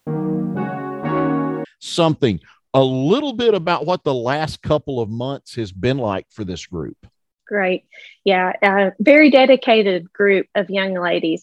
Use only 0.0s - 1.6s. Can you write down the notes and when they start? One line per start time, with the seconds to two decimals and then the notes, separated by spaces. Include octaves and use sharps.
0.07 D#3 F#3 A#3
0.54 C#3 G#3 F#4 C#5
1.02 D#3 A#3 C#4 F#4 C#5